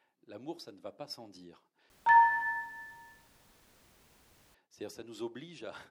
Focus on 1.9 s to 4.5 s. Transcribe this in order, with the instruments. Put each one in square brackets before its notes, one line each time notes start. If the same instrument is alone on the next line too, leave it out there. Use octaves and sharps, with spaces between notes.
[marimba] A#5 A6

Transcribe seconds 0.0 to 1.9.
l'amour, ça ne va pas sans dire.